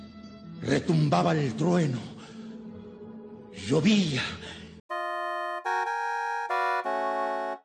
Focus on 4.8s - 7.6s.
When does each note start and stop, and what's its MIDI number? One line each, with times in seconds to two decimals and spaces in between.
4.90 5.58 65
4.90 5.58 75
5.65 5.83 66
5.65 5.83 70
5.65 5.83 79
5.65 5.83 80
5.86 6.46 70
5.86 6.46 79
5.86 6.46 80
6.50 6.80 66
6.50 6.80 71
6.50 6.80 74
6.50 6.80 77
6.85 7.53 57
6.85 7.53 61
6.85 7.53 66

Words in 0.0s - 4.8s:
Retumbaba el trueno, llovía